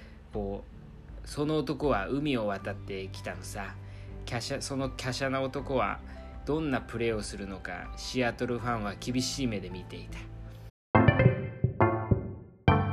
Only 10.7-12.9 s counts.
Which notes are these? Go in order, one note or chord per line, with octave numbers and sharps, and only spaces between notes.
A2 A3 C4 F4 C5
D5
C5
A2 A3 F4
G2 D3 A3 G5